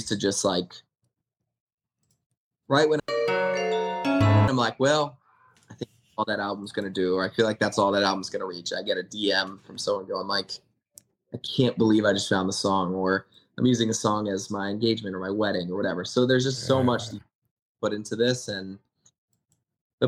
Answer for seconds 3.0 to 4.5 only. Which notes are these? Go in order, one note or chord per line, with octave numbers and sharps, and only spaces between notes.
A#4 D5
F#3 C#5
A4 C5 F5
F#4 A#5
C#4 E5
G#2 A3 B3 B5